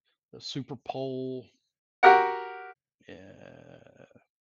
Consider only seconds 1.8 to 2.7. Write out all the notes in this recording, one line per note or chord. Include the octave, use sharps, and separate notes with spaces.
F#4 G4 A#4 F#5